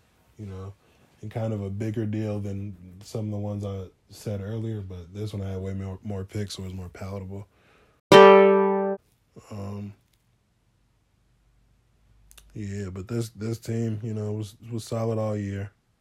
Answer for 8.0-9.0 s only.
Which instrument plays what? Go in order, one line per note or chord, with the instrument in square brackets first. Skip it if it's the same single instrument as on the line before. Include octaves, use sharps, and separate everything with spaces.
[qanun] G3 G4 A4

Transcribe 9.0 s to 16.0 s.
Um, yeah, but this this team, you know, was was solid all year,